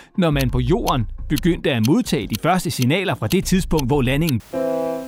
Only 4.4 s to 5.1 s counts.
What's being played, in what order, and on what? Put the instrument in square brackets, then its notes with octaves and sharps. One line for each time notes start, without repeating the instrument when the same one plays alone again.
[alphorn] E3 [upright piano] C4